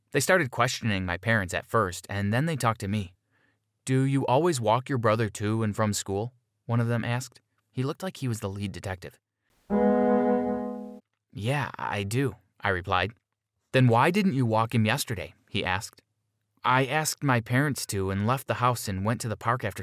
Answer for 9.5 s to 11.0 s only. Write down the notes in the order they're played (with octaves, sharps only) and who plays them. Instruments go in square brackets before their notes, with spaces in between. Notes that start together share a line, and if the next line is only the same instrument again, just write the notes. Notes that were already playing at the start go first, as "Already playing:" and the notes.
[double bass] G#3 B3